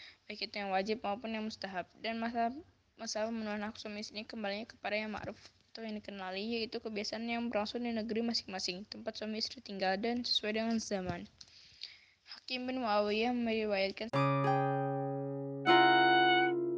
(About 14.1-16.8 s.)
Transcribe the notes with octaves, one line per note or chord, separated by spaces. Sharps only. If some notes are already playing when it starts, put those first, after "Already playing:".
C#3 D6 D#6
G#4 G5
E4 F4 A#4 F#5